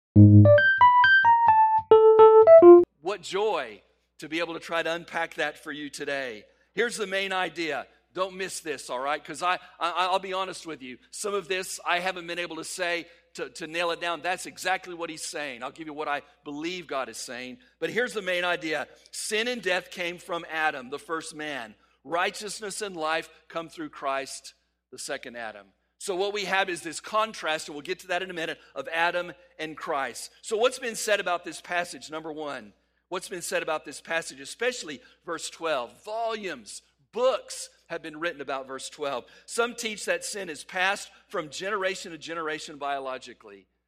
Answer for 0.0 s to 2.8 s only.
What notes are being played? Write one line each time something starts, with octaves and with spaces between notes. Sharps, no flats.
G#2
D5
G6
B5
G6
A#5
A5
A4
A4
E5
F4